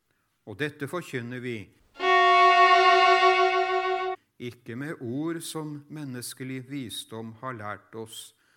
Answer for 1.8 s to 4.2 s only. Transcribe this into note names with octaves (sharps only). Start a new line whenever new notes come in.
F#4 F5